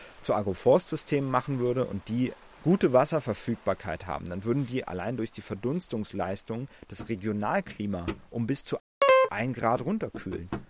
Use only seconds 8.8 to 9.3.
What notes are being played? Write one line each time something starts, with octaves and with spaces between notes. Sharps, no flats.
C#5
C5